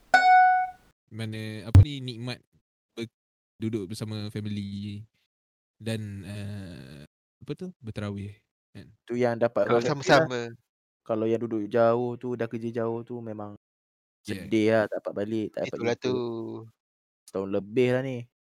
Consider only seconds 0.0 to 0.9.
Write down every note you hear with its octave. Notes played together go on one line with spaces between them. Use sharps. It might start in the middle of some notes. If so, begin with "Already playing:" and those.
F#5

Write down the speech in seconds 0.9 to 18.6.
Mana apa ni nikmat ber, duduk bersama family dan uh, apa tu berterawih. Tu yang dapat Kalau lah. sama-sama. Kalau yang duduk jauh tu dah kerja jauh tu memang Yeah. sedih lah tak dapat balik, tak dapat Itulah jumpa. tu. Setahun lebih lah ni.